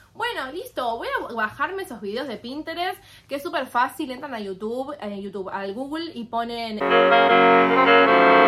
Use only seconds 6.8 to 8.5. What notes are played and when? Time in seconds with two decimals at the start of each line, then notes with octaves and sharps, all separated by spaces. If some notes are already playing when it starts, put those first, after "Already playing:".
Already playing: F#2 C#3
6.89 F#3 A#3
7.09 A#3 C#4
7.29 F#2 C#3 F#3 A#3
7.68 A#3
7.77 C4
7.86 F#3 A#3
8.06 F#2 D#3 F3 A3